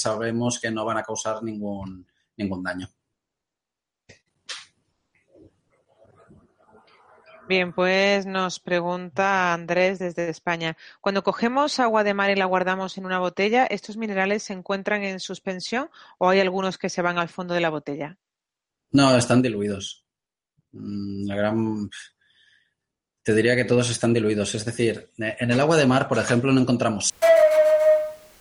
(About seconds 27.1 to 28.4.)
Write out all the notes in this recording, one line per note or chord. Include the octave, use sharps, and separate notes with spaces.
E5
D#5
D#5
D#5
D#5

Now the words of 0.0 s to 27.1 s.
sabemos que no van a causar ningún, ningún daño. Bien, pues nos pregunta Andrés desde España. Cuando cogemos agua de mar y la guardamos en una botella, ¿estos minerales se encuentran en suspensión o hay algunos que se van al fondo de la botella? No, están diluidos. Mm, la gran. Te diría que todos están diluidos. Es decir, eh, en el agua de mar, por ejemplo, no encontramos